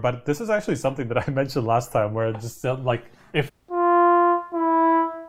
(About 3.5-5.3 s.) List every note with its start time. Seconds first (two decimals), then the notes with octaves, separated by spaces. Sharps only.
3.71 F4
4.54 E4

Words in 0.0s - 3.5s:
But this is actually something that I mentioned last time, where just uh, like if